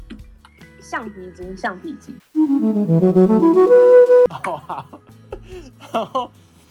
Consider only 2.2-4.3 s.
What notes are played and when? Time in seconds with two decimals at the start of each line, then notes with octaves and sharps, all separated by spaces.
2.35 D#4
2.47 C#4
2.61 A3
2.74 G#3
2.87 E3
3.01 F#3
3.14 F#3
3.28 A3
3.40 E4
3.55 F#4
3.68 B4
4.08 B4